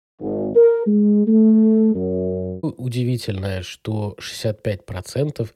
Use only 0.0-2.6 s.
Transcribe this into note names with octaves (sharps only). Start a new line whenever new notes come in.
G#1
A#4
G#3
A3
F#2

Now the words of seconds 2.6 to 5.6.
удивительное, что 65%